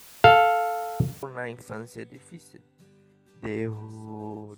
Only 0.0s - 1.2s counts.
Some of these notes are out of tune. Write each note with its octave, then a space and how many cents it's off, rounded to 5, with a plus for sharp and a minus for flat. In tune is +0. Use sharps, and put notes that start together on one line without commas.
A4 +0 F5 +0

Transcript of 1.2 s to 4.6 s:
una infancia difícil. Dejó